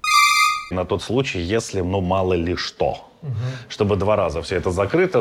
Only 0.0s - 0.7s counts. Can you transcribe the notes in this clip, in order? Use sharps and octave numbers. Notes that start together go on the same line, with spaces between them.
D6 D#6 C7 D7